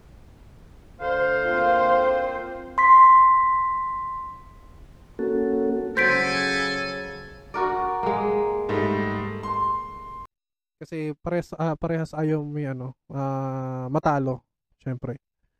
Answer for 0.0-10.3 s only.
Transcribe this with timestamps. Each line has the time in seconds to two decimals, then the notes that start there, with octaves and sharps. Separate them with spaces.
1.00 D2 C5 F5
1.44 A#3 C4 F4
2.78 C6 B6
5.19 A#3 C#4 F#4 A4
5.97 C#3 F#3 A4 C5 G#5 G6 B6 D7
7.54 F#4 A#4 D5
8.03 G#3 A#3
8.69 G#2 G3 A3
9.43 C6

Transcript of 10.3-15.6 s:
Kasi parehas, ah, parehas ayaw may ano, ah, matalo. Syempre.